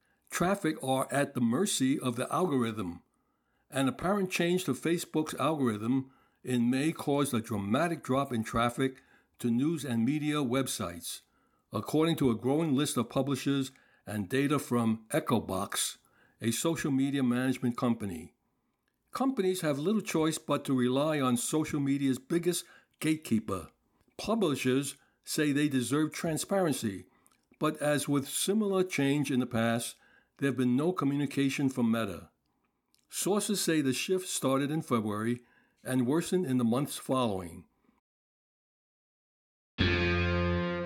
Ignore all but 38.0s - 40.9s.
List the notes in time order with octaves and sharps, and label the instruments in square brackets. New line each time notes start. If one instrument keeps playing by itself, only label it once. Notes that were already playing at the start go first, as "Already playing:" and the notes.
[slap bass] F2 [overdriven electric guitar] F3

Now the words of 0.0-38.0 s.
traffic are at the mercy of the algorithm. An apparent change to Facebook's algorithm in May caused a dramatic drop in traffic to news and media websites, according to a growing list of publishers and data from EchoBox, a social media management company. Companies have little choice but to rely on social media's biggest gatekeeper. Publishers say they deserve transparency but as with similar change in the past, there have been no communication from Meta. Sources say the shift started in February and worsened in the months following.